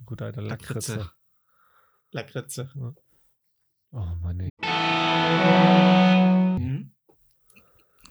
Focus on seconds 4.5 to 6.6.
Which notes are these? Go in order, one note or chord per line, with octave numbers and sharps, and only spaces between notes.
E3 B3 A4
F#3